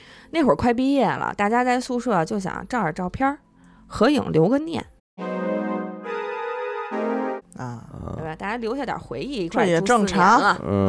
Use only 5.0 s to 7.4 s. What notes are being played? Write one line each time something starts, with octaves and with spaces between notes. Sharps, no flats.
F#3 G#3 B3 D#4 C5
G#4 A#4 B4 A5 D#6
A3 C4 D#4 G4 G#4 A#4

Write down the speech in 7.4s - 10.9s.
啊。对啊吧？大家留下点回忆，一块儿这也住四年正常了，嗯。